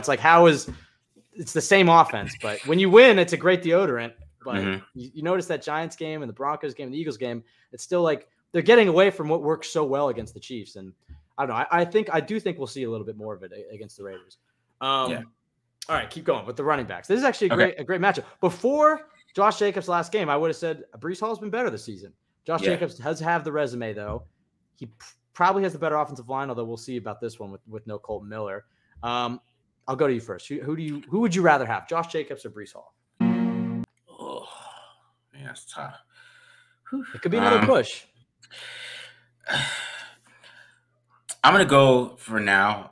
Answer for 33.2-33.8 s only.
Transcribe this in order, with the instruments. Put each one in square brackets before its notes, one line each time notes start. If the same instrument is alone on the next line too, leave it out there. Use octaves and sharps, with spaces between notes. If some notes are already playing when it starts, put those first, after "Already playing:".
Already playing: [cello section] A#2 F#3 A#3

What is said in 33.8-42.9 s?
Oh, man, that's tough. It could be another um, push. I'm gonna go for now.